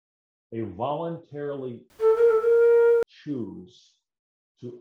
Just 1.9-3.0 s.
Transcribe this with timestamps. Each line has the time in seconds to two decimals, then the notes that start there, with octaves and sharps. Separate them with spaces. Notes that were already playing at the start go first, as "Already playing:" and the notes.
2.00 A4
2.16 A#4
2.29 A4
2.40 A#4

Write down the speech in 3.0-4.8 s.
choose to